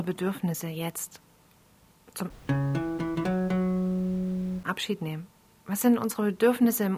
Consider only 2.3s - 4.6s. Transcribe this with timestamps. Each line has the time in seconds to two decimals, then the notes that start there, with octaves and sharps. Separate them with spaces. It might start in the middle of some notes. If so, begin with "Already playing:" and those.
2.49 C#3
2.75 E3
3.00 E3
3.17 E3
3.25 F#3
3.50 F#3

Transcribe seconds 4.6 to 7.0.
Abschied nehmen? Was sind unsere Bedürfnisse im